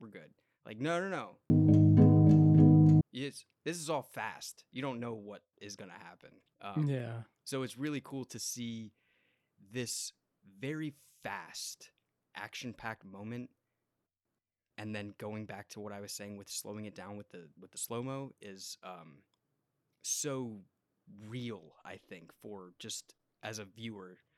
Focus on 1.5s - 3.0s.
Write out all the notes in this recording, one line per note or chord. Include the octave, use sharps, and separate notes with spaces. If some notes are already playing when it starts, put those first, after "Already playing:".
Already playing: G#2 D#3 G#3 B3
G#2
D#3 G#3 B3
G#2
D#3 G#3 B3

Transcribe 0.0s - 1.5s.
We're good. Like no no no.